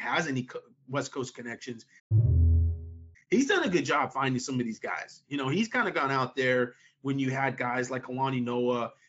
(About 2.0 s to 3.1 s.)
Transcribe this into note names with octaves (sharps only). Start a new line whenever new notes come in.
A2
B2
E2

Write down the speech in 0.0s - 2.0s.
has any West Coast connections.